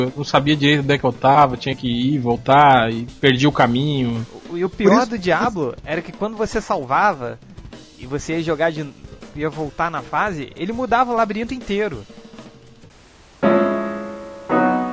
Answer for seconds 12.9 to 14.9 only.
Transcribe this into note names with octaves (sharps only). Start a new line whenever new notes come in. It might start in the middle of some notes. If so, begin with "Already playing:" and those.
F3 G#3 C#4 E4
F#3 B3 D#4 F#4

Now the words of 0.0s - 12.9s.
Eu não sabia direito onde é que eu tava, tinha que ir, voltar, e perdi o caminho. E o pior do Diablo era que quando você salvava e você ia jogar de. ia voltar na fase, ele mudava o labirinto inteiro.